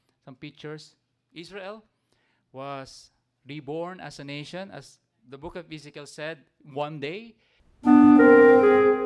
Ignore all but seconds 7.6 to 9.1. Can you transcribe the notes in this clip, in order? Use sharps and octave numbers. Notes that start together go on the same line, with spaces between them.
B3 D4
C4 A#4
G#4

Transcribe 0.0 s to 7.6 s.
some pictures. Israel was reborn as a nation, as the book of Ezekiel said, one day,